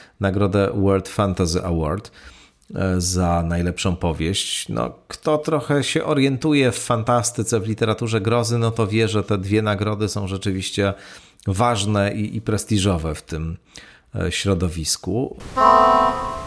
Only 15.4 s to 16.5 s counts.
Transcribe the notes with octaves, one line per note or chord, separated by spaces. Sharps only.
A3 B3 C4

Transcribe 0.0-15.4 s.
nagrodę World Fantasy Award. E, za najlepszą powieść. No, kto trochę się orientuje w fantastyce, w literaturze grozy, no to wie, że te dwie nagrody są rzeczywiście ważne i, i prestiżowe w tym e, środowisku.